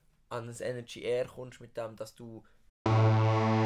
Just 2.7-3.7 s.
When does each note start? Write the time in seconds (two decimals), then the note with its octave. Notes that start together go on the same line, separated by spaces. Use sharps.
2.86 A2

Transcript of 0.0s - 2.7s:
an das Energy Air kommst mit dem, dass du